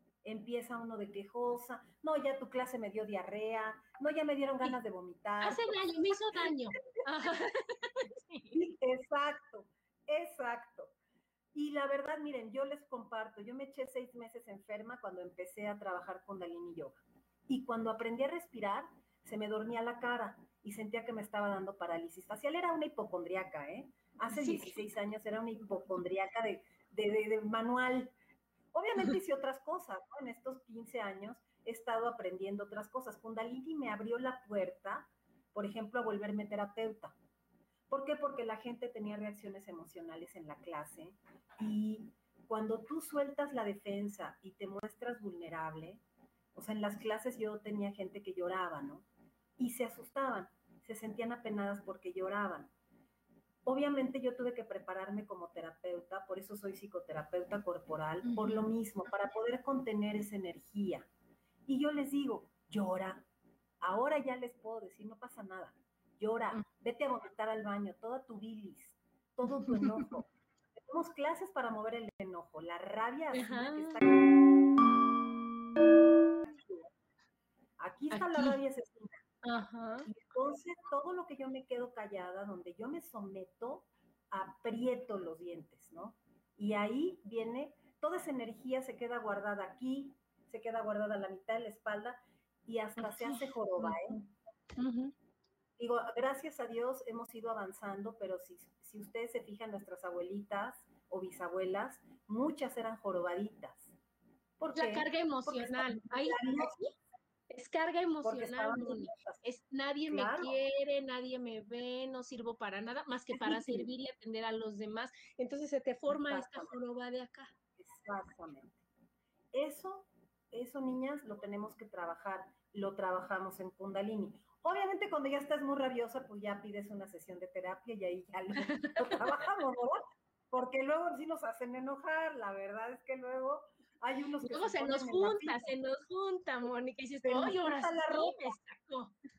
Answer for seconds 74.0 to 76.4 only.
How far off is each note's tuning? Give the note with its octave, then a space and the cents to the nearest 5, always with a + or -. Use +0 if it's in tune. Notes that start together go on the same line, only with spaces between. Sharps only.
C#4 +0 F#4 +35
A#3 -5 D6 -10
E4 +0 D5 +25